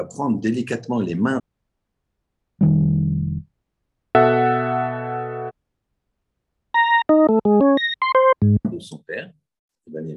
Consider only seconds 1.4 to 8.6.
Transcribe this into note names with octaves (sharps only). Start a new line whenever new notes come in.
F1 D#3 G3
B2 A4 E5 F#5
A#5
D#4
A3
G#3
C#4
A#6
C6
C5
G#2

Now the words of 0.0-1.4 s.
prendre délicatement les mains